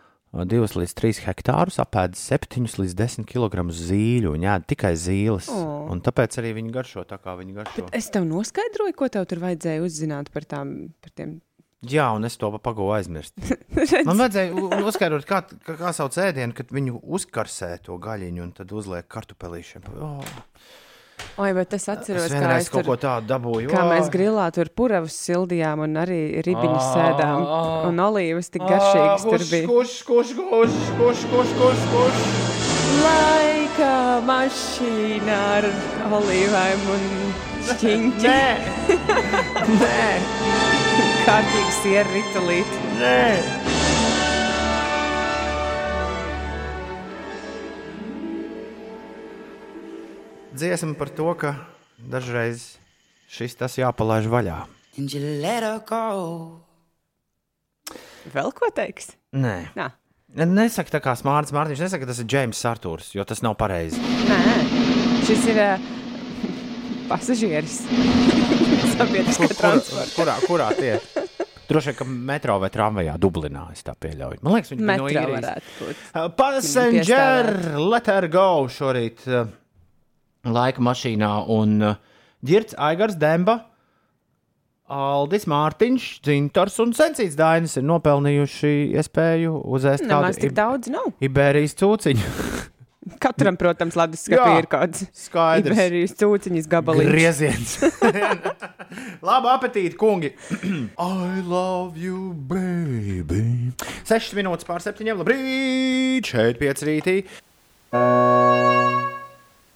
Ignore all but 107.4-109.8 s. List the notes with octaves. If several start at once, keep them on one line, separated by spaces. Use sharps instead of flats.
B2 C#5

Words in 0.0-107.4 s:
2 līdz 3 hektārus, apēda 7 līdz 10 kg zīļu. Viņa ēda tikai zīles. O. Un tāpēc arī viņi garšo tā, kā viņi garšo. Es tev noskaidroju, ko tev tur vajadzēja uzzināt par, tām, par tiem. Jā, un es to pagāju aizmirst. Man vajadzēja uzskaidrot, kā, kā, kā sauc ēdienu, kad viņu uzkarsē to gaļiņu un tad uzliek kartupelīšiem. Oh, Oi, bet es atceros, es kā, es kaut tur, ko tādu dabūju. kā mēs grilā tur puravus sildījām un arī ribiņus sēdām. Un olīvas tik garšīgas tur bija. Kurš, kurš, kurš, kurš, kurš, kurš, kurš? Laika mašīna ar olīvēm un šķiņķi. Nē, nē, Kārtīgi sieru ritulīti. nē. Dziesma par to, ka dažreiz šis tas jāpalaiž vaļā. and you let her go. Vēl ko teiks? Nē, Nā. nesaka tā kā Mārcis Mārtiņš, nesaka, ka tas ir Džeims Artūrs, jo tas nav pareizi. Nē, šis ir uh, pasažieris. Sabiedriskā transporta. kurā, kurā tie ir? Droši vien, ka metro vai tramvajā Dublinā es tā pieļauju. Man liekas, viņi bija no Metro īrijas. Passenger, let her go šorīt uh, laika mašīnā un uh, Girts Aigars Demba. Aldis Mārtiņš, Dzintars un Sensīts Dainis ir nopelnījuši iespēju uzēst Nemaz kādu tik daudz nav. Iberijas cūciņu. Katram, protams, leduskapī Jā, ir kāds skaidrs. Iberijas cūciņas gabaliņš. Grieziens. Labu apetīti, kungi. I love you, baby. 6 minūtes pār 7. Labrīt, šeit 5 rītī.